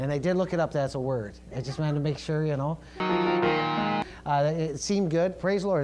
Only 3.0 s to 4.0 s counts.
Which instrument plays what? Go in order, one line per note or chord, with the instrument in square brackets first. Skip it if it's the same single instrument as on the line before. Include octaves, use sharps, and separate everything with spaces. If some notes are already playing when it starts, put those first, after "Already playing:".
Already playing: [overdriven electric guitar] D#3 [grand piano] F#3
[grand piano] F3
F3
[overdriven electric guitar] A#2 [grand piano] D#3
[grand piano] D#3
G#3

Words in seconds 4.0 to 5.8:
Uh, it seemed good. Praise the Lord.